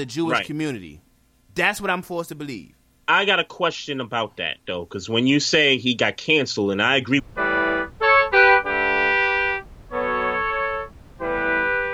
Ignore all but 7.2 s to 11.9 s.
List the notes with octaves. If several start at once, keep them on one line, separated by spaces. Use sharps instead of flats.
A2 E3 G3 B3 B4 D5
A4 C#5
G4 B4
D3 A3 G4 B4
B2 F#3 B3 A4 C#5
A2 E3 G3 B3 G4 B4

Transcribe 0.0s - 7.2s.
Jewish Right. community. That's what I'm forced to believe. I got a question about that though, because when you say he got canceled, and I agree